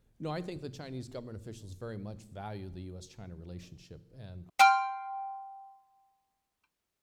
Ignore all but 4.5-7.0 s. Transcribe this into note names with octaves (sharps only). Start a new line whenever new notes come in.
G5 C6 F6